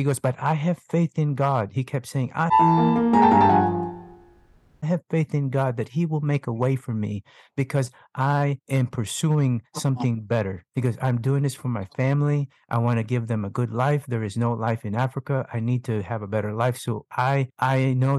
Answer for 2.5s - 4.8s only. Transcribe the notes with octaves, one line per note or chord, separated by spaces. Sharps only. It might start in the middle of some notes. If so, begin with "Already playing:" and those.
Already playing: A5 B5
E3
A#3
A#3
G#3 G#5 A#5
G5 A5
G2 G#5 A#5
G5 A5
F3 F#5 G#5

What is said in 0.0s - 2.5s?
goes, but I have faith in God. He kept saying, I